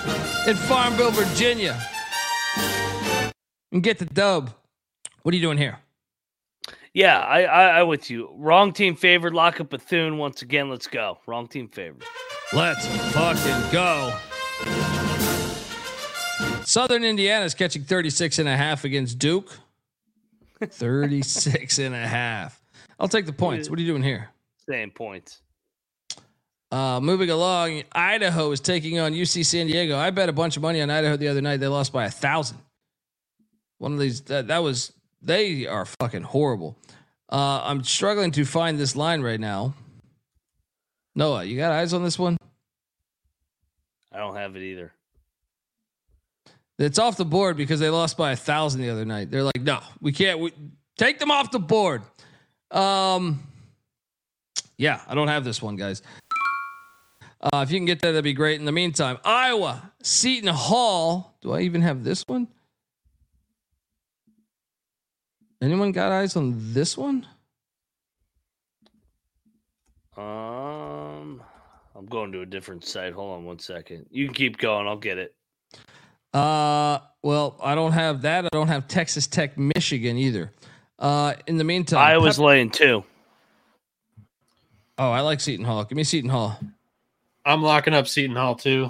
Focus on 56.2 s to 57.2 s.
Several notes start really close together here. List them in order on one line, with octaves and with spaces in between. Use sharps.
E6 D7 C#6 F6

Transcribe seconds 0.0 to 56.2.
in Farmville, Virginia, and get the dub. What are you doing here? Yeah, I, I I with you. Wrong team favored. Lock up Bethune once again. Let's go. Wrong team favored. Let's fucking go. Southern Indiana is catching 36 and a half against Duke. 36 and a half. I'll take the points. What are you doing here? Same points. Uh, moving along, Idaho is taking on UC San Diego. I bet a bunch of money on Idaho the other night. They lost by a thousand. One of these that, that was they are fucking horrible. Uh, I'm struggling to find this line right now. Noah, you got eyes on this one? I don't have it either. It's off the board because they lost by a thousand the other night. They're like, no, we can't. We, take them off the board. Um, yeah, I don't have this one, guys.